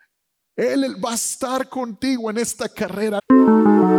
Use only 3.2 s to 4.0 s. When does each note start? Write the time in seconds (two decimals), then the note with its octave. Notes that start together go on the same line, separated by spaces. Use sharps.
3.30 C4 D#4 F#4 A4
3.48 A3
3.66 G#3
3.83 F#3